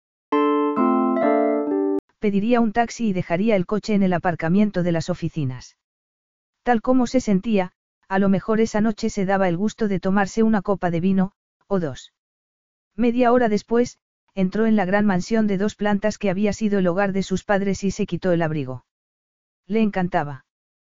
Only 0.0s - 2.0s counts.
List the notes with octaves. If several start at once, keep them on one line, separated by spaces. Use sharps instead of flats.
D4 A4 A5 C6
A3 C4 F4 C6 E6
E5
A#3 D4 A4 D5 F5
D4 G4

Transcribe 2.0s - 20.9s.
pediría un taxi y dejaría el coche en el aparcamiento de las oficinas. Tal como se sentía, a lo mejor esa noche se daba el gusto de tomarse una copa de vino, o dos. Media hora después, entró en la gran mansión de dos plantas que había sido el hogar de sus padres y se quitó el abrigo. Le encantaba.